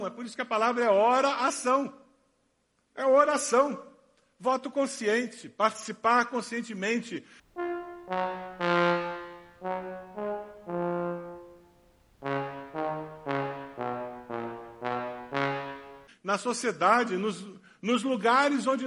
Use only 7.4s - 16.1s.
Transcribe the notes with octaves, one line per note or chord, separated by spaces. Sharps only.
F4
F#3
F3
F#3
G#3
F3
C#3
D#3
C#3
B2
A#2
B2
C#3